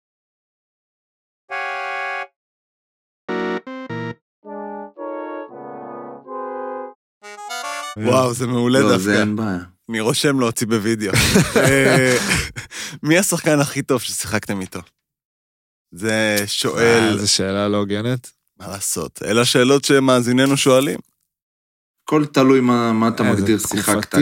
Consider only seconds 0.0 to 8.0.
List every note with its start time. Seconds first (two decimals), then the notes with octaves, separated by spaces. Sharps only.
1.51 G4 C#5 F5 F#5 G#5
3.29 F#3 A#3 D4 E4 F#4 A#4
3.67 C4
3.89 A#2 E3 A#4
4.46 G#3 D4
4.98 D#4 F4 A4 A#4 C#5
5.50 C#2 A#2 C#3 A3 B3
6.26 C4 F#4 G#4 B4 C5
7.23 G#3
7.37 G#4
7.50 B3 F5 F#5
7.63 D4 C#5 F5
7.82 D5 F#5